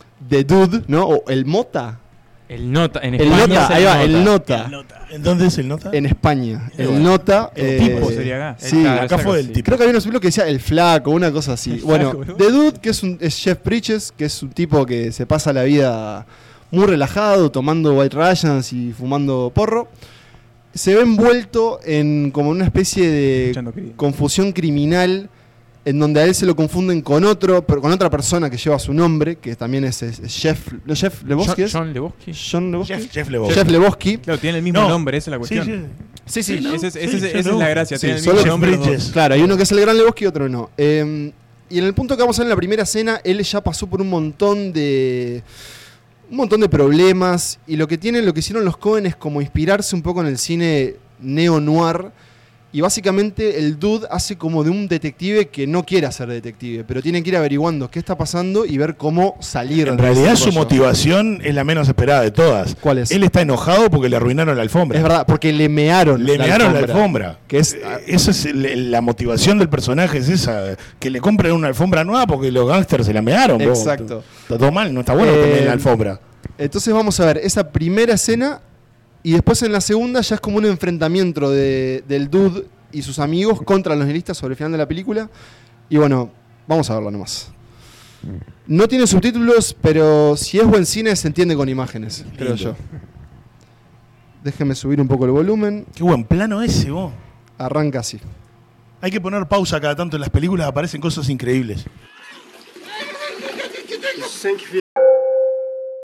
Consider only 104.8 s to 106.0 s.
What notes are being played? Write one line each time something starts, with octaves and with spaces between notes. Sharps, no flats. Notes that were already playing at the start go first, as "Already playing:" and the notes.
B4 C5 G5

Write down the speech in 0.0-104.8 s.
The Dude, ¿no? O el Mota. El nota, en El España Nota, es ahí va, el Nota. ¿En dónde es el nota? En España. El El Nota. El eh, tipo sería acá. Sí, Claro, Acá fue el tipo. Creo que había un subtítulo que decía el flaco, una cosa así. El bueno, flaco, ¿no? The Dude, que es, un, es Jeff Bridges, que es un tipo que se pasa la vida muy relajado, tomando White Russians y fumando porro. Se ve envuelto en como una especie de confusión criminal en donde a él se lo confunden con otro, pero con otra persona que lleva su nombre, que también es, es- es Jeff, ¿no Jeff Lebowski John? John Lebowski. John Lebowski. Jeff, Jeff Lebowski. Jeff Lebowski. Claro, tiene el mismo No. nombre, esa es la Sí, cuestión. sí. Sí, sí. Ese es- Sí, ese es- Jeff esa es la gracia, Sí, tiene el solo mismo nombre. Claro, hay uno que es el gran Lebowski y otro no. Eh, y en el punto que vamos a ver en la primera escena, él ya pasó por un montón de. un montón de problemas. Y lo que tienen, lo que hicieron los Cohen es como inspirarse un poco en el cine neo-noir. Y básicamente el dude hace como de un detective que no quiere ser detective, pero tiene que ir averiguando qué está pasando y ver cómo salir. En realidad su motivación es la menos esperada de todas. ¿Cuál es? Él está enojado porque le arruinaron la alfombra. Es verdad, porque le mearon. Le mearon la alfombra. Que es- Eh, esa es la motivación del personaje, es esa. Que le compren una alfombra nueva porque los gángsters se la mearon. vos. Exacto. Está todo mal, no está bueno Eh, la alfombra. Entonces vamos a ver esa primera escena y después en la segunda ya es como un enfrentamiento de- del dude y sus amigos contra los nihilistas sobre el final de la película. Y bueno, vamos a verlo nomás. No tiene subtítulos, pero si es buen cine se entiende con imágenes, creo yo. Déjenme subir un poco el volumen. Qué buen plano ese, vos. Arranca así. Hay que poner pausa cada tanto en las películas, aparecen cosas increíbles.